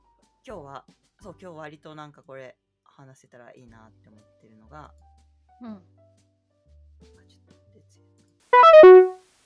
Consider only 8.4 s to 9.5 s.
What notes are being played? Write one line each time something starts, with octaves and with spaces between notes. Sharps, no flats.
B4
E5
D#5
F#4